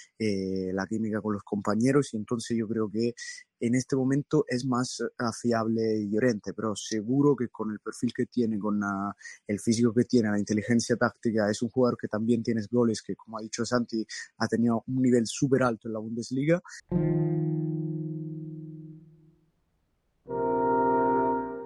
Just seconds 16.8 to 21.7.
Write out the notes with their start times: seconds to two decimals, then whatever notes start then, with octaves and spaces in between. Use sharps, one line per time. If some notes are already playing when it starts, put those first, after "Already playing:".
16.92 D#3 F3
20.27 A#1 C3 A#4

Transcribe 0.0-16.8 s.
eh, la química con los compañeros y entonces yo creo que en este momento es más fiable Llorente, pero seguro que con el perfil que tiene, con uh, el físico que tiene, la inteligencia táctica, es un jugador que también tiene goles, que como ha dicho Santi, ha tenido un nivel súper alto en la Bundesliga,